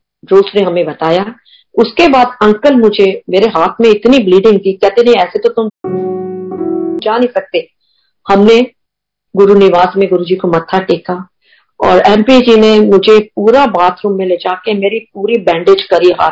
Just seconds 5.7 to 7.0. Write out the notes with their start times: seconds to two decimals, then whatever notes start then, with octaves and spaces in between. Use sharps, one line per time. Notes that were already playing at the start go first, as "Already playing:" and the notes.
5.84 G#2 F#3 F#4
6.51 F#4
6.58 E4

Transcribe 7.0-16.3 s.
जा नहीं सकते। हमने गुरु निवास में गुरु जी को मत्था टेका, और एमपी जी ने मुझे पूरा बाथरूम में ले जाके मेरी पूरी बैंडेज करी हाथ